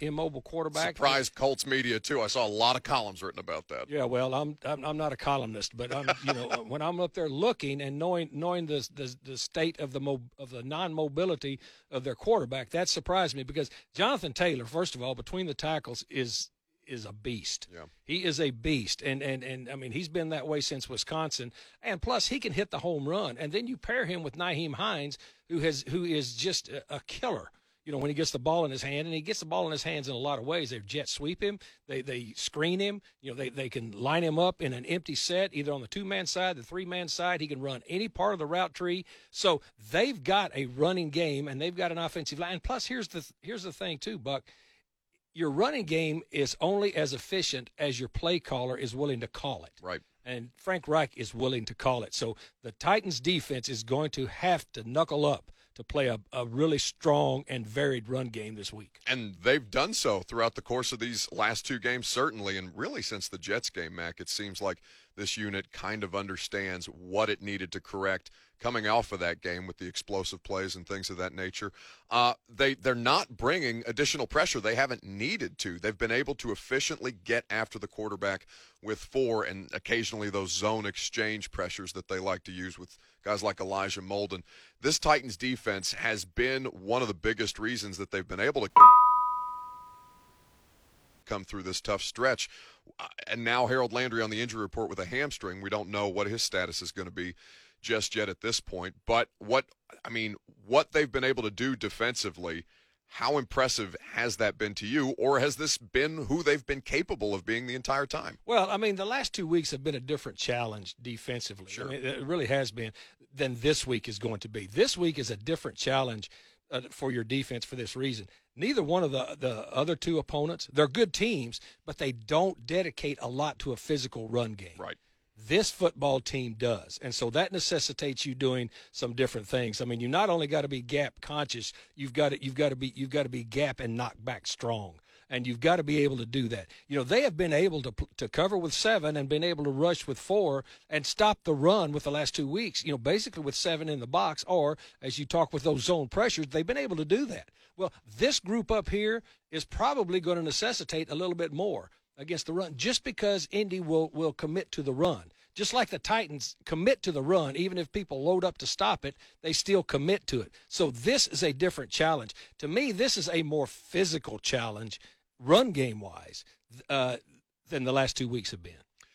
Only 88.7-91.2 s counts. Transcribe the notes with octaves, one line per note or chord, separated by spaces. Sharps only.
B5 D#6